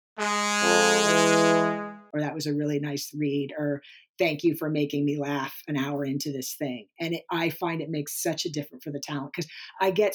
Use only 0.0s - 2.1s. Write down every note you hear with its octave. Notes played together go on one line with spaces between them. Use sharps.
G#3
F2
E3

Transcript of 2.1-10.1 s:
Or that was a really nice read. Or thank you for making me laugh an hour into this thing. And it, I find it makes such a difference for the talent because I get